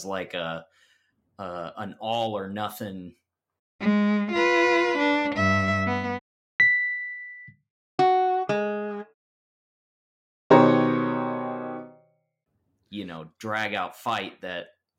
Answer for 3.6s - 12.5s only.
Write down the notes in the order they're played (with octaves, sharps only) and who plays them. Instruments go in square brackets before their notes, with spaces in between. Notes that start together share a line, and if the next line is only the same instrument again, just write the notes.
[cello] G#3
F4 B4
D4
G2 E5
B3
[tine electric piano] B6
[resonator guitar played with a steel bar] F#4
G#3
[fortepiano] B2 D#3 G4 C5 C#5 A#5